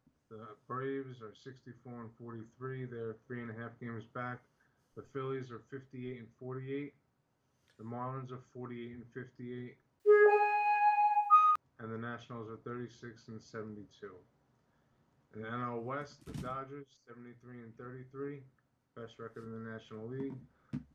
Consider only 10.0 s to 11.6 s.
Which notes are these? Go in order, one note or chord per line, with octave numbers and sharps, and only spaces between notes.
G#4
G#5
D#6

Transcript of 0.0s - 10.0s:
The Braves are 64 and 43. They're three and a half games back. The Phillies are 58 and 48. The Marlins are 48 and 58,